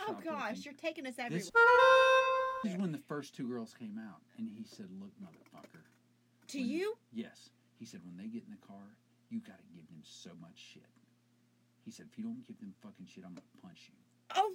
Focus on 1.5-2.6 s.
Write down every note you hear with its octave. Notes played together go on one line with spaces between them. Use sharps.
A#4
B4
C5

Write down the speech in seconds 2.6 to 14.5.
is when the first two girls came out, and he said, "Look, motherfucker." to when- you? Yes, he said when they get in the car, you got to give them so much shit. He said, if you don't give them fucking shit, I'm gonna punch you Oh